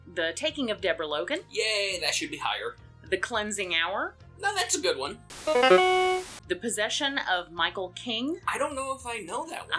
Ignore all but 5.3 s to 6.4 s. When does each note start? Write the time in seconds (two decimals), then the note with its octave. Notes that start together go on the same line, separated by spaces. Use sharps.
5.47 D#4
5.54 B3
5.62 C4
5.70 F#3
5.77 F#4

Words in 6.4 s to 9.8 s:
The Possession of Michael King. I don't know if I know that one.